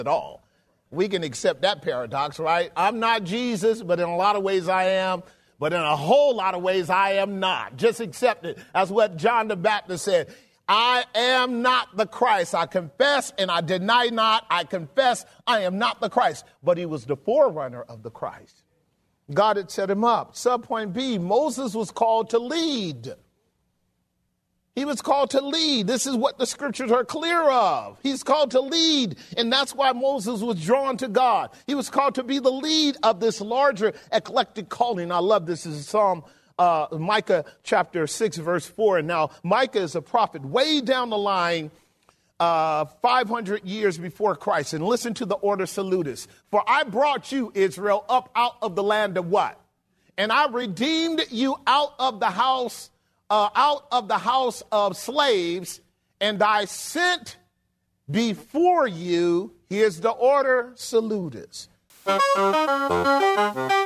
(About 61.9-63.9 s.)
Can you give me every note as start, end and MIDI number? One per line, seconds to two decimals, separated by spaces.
62.08 62.15 55
62.19 62.32 73
62.36 62.53 55
62.53 62.64 63
62.68 62.86 61
62.90 63.02 41
63.05 63.20 61
63.20 63.33 67
63.37 63.48 56
63.56 63.69 48
63.69 63.82 67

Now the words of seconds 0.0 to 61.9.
at all. We can accept that paradox, right? I'm not Jesus, but in a lot of ways, I am. But in a whole lot of ways, I am not. Just accept it. That's what John the Baptist said. I am not the Christ. I confess and I deny not. I confess I am not the Christ. But he was the forerunner of the Christ. God had set him up. Subpoint B Moses was called to lead. He was called to lead. This is what the scriptures are clear of. He's called to lead, and that's why Moses was drawn to God. He was called to be the lead of this larger eclectic calling. I love this. this is Psalm uh, Micah chapter 6, verse 4. And now, Micah is a prophet way down the line, uh, 500 years before Christ. And listen to the ordo salutis. For I brought you, Israel, up out of the land of what? And I redeemed you out of the house uh, out of the house of slaves, and I sent before you, here's the ordo salutis